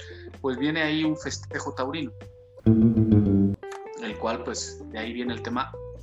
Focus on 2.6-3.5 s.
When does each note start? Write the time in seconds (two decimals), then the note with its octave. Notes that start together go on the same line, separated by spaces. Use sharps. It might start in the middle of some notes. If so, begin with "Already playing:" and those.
2.66 A2
2.82 A#2
2.97 A2
3.12 G#2
3.26 G2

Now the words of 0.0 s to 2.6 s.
pues viene ahí un festejo taurino,